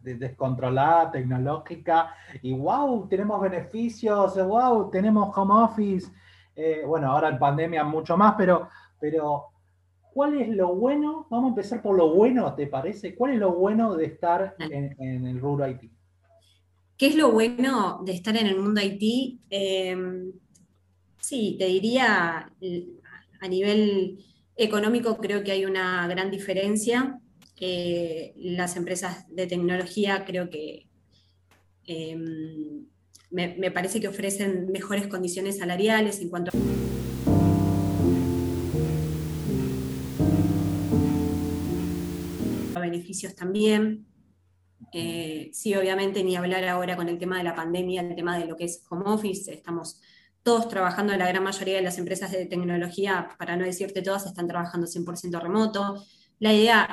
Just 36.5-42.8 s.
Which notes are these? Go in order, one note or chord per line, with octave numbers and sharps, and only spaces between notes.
C2 A#2 G3 C4
A1 G2 D3
F2 C3 F3
D#2 D#3 A#3 F4
D2 C3 G3
A1 G2 D3 A3 D#4
F2 D3 A3
D2 D3 F3
A#2 G3 C4 D#4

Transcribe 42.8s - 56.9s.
a beneficios también. Eh, sí, obviamente, ni hablar ahora con el tema de la pandemia, el tema de lo que es home office, estamos todos trabajando, la gran mayoría de las empresas de tecnología, para no decirte todas, están trabajando 100% remoto. La idea